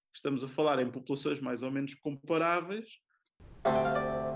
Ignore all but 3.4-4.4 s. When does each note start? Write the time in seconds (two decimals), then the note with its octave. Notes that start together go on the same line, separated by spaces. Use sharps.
3.65 D2 C3 A3 C4
3.76 G5
3.85 F5
3.95 D5